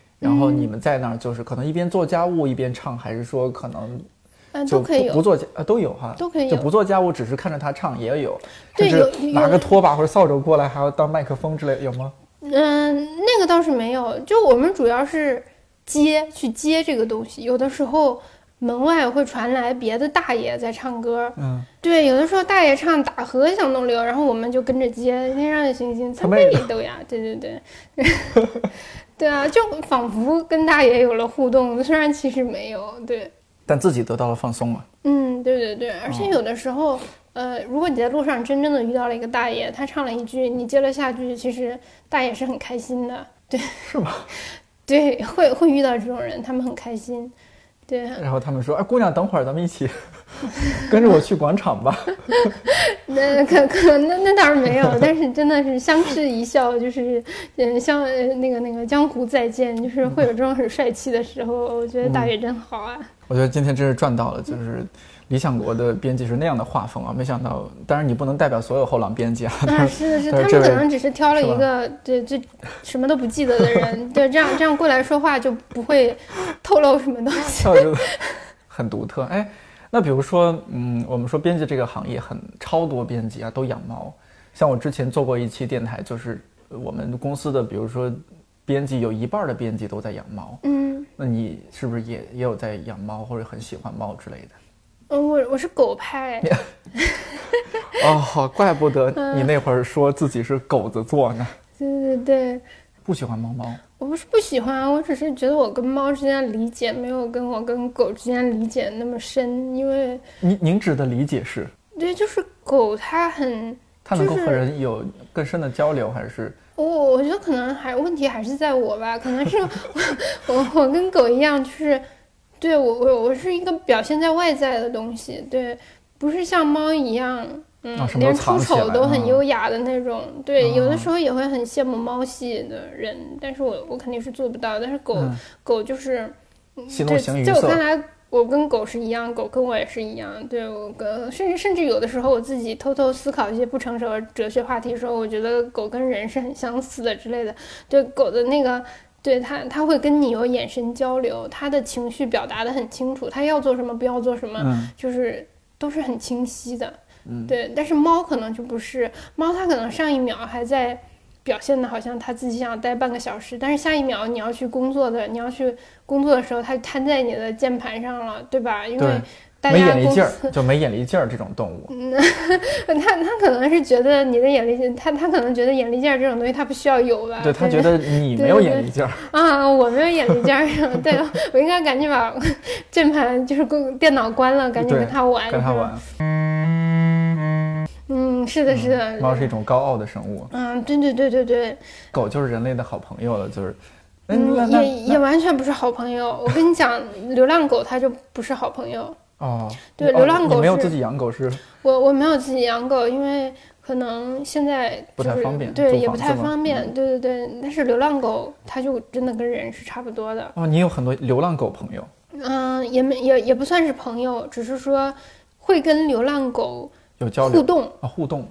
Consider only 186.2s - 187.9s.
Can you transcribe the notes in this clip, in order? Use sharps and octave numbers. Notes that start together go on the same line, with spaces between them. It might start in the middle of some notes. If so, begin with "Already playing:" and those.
Already playing: D#3
E3
D#3